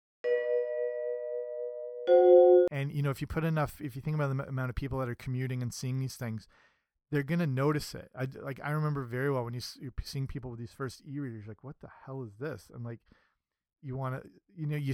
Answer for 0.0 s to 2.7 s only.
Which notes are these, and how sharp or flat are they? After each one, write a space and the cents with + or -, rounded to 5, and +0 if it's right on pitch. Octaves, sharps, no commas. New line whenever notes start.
B4 -30 D#5 -35
F#4 -45 C5 +0 F#5 +10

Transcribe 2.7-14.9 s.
And you know, if you put enough, if you think about the amount of people that are commuting and seeing these things, they're gonna notice it. I like I remember very well when you you're seeing people with these first e-readers, like what the hell is this? And like you want to, you know, you're